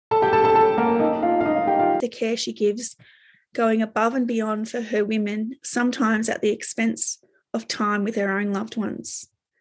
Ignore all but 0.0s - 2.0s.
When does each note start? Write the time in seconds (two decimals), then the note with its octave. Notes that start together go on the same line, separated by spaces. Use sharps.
0.11 A4 A5
0.22 G4 G5
0.33 A4 A5
0.44 A4 A5
0.55 A4 A5
0.78 A#3 A#4
1.00 D#4 D#5
1.22 F4 F5
1.40 F5
1.45 D#4 D#5
1.67 G4 G5
1.78 F4 F5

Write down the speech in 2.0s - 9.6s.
the care she gives, going above and beyond for her women, sometimes at the expense of time with their own loved ones.